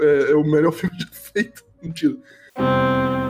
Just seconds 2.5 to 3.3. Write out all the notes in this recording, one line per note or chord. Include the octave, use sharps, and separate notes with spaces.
F1 E2 C3 G3 C4